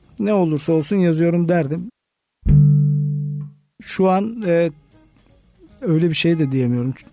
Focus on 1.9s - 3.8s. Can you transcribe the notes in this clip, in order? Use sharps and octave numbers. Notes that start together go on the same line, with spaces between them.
D3 G3